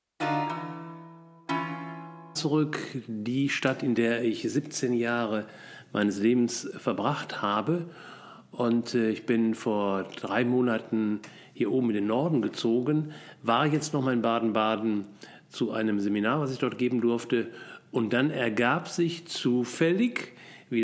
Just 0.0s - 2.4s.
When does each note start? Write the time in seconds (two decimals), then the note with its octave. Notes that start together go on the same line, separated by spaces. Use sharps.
0.20 D3 D4 D#4 F4 F#4
0.49 E3
1.49 E3 C#4 F4